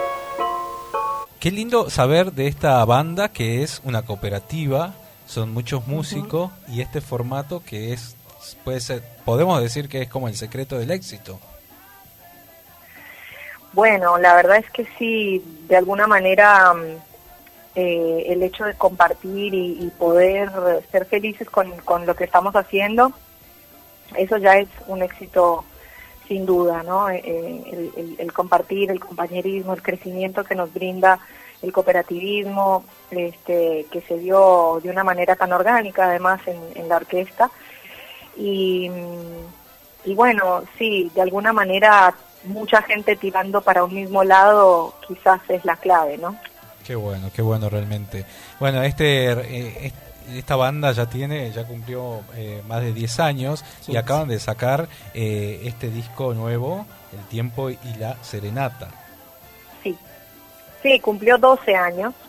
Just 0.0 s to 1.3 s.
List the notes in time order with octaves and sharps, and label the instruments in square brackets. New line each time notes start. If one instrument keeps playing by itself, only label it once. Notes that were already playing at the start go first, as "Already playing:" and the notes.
Already playing: [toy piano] F4 A#4 F5 [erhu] C#5
[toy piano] F4 A#4 F5 C6
A#4 C#5 A5 C#6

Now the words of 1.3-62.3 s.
qué lindo saber de esta banda que es una cooperativa, son muchos músicos y este formato que es, puede ser, podemos decir que es como el secreto del éxito. Bueno, la verdad es que sí, de alguna manera mm, eh, el hecho de compartir y, poder ser felices con, con lo que estamos haciendo, eso ya es un éxito sin duda, ¿no? Eh, eh, el, compartir, el compañerismo, el crecimiento que nos brinda el cooperativismo, este, que se dio de una manera tan orgánica además en, en la orquesta. Y, y bueno, sí, de alguna manera mucha gente tirando para un mismo lado quizás es la clave, ¿no? Qué bueno, qué bueno realmente. Bueno, este, eh, est- esta banda ya tiene, ya cumplió eh, más de 10 años y Sí. acaban de sacar eh, este disco nuevo, El tiempo y la serenata. Sí, sí, cumplió 12 años